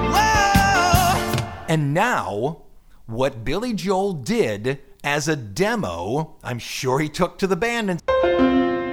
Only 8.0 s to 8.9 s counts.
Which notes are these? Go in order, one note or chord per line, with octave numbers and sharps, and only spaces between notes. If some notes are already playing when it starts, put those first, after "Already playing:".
C5
F4
C4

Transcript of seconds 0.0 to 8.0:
And now, what Billy Joel did as a demo, I'm sure he took to the band and